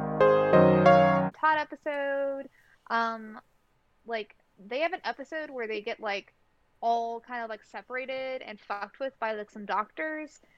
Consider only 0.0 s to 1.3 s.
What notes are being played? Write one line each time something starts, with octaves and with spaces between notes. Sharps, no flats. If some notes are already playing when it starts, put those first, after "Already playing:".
Already playing: G#1 G#2 D#3
G#4 C5
F#2 D#3 F#3 C5 D#5
C#5 F5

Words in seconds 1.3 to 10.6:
Todd episode. Um, like they have an episode where they get like all kind of like separated and fucked with by like some doctors